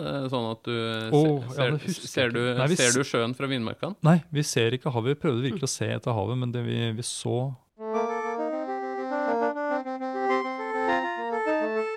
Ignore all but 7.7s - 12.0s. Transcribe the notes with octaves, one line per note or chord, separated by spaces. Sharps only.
A3
A#3 D6
A4
A#3
D#4
C4
G4
C4
C4
D4
A#3
D4
D4
C4
C4
C4
G4
C4 C6
C4
A4
C4
F4 A#5
F4
A#3
A4
D#4 A5
A3
A4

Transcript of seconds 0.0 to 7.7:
Eh, Sånn at du Åh, ser, ja, ser, du. Nei, ser du sjøen fra vinmarkene? nei, vi ser ikke havet. Vi prøvde virkelig å se etter havet, men det, vi, vi så